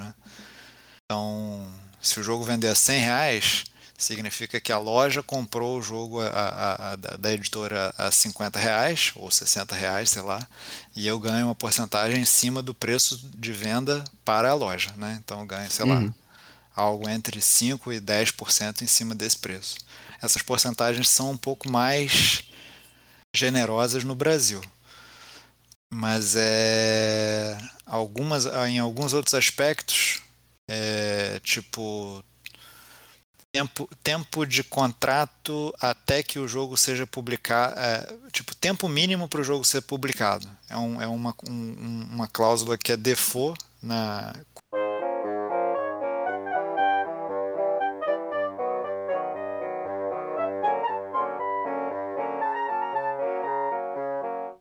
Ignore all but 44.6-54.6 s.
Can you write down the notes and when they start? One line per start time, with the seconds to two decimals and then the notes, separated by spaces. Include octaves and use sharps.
44.72 G#2 C5
44.98 F3 A#3 C#4
45.24 G#2
45.49 F3 A#3 C#4
45.74 G#2 C#5
46.00 F3 A#3 C#4
46.26 G2 F#5
46.46 G5
46.51 E3 G3 F#5
46.77 G2 G5
47.03 E3 G3
47.28 G2
47.54 E3 G3
47.79 G2 G5
48.01 D#5
48.05 E3 G3 D5
48.31 G2 D5
48.57 D#3 F#3 B3
48.82 G2 D5
49.08 D#3 F#3 B3 C#5
49.33 G2 D#5
49.59 D#3 F#3 B3
49.85 G2
50.10 D#3 F#3 B3
50.36 G2 E5
50.62 D3 F#3 A#3 C#4 G#5
50.83 A#5
50.87 G2 A5
51.13 D3 F#3 A#3 C#4 C6
51.39 G2 B5
51.65 D3 F#3 A#3 C#4
51.90 G2
52.15 D3 F#3 A#3 C#4
52.42 C#3 A5
52.54 A#5
52.68 F#3 A#3 C#4 A5
52.82 A#5
52.93 C#3 A5
53.19 F#3 A#3 C#4
53.43 C#3 A#5
53.69 F#3 A#3 C#4
53.95 C#3
54.21 F#3 A#3 C#4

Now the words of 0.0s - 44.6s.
Né? Então, se o jogo vender a 100 reais, significa que a loja comprou o jogo a, a- a- da, editora a 50 reais, ou 60 reais, sei lá, e eu ganho uma porcentagem em cima do preço de venda para a loja. Né? Então, eu ganho, sei lá, Uhum. algo entre 5% e 10% em cima desse preço. Essas porcentagens são um pouco mais generosas no Brasil. Mas é algumas em alguns outros aspectos, é, tipo tempo, tempo de contrato até que o jogo seja publicado, é, tipo tempo mínimo para o jogo ser publicado. É, um, é uma, um- uma cláusula que é default na